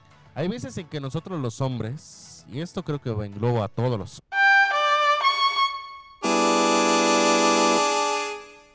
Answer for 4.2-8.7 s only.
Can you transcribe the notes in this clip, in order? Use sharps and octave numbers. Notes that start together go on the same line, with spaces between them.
G5
D5
C#6
G3 B3 D4 E4 G#4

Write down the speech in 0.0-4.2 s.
Hay veces en que nosotros los hombres, y esto creo que engloba a todos los